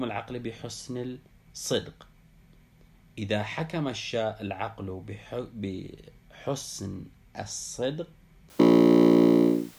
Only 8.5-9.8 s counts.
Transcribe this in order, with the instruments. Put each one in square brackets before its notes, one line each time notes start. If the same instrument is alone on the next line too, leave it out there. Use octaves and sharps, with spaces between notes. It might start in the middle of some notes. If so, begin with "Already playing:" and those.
[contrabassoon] A#1